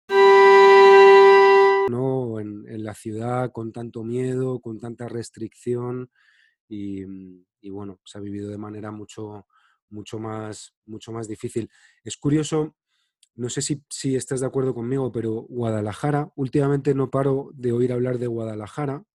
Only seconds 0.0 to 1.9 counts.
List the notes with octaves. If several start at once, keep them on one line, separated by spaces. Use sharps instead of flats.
G4 B5